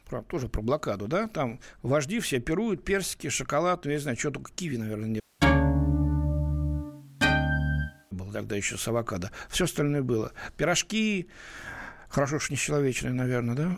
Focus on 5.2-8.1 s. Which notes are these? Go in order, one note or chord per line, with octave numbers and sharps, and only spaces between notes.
D2 C#3 A#3 D4 C#5
D2 C4 D4 D#5 G5 G6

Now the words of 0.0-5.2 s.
Правда, тоже про блокаду, да? Там вожди все пируют, персики, шоколад, ну, я не знаю, что только киви, наверное, не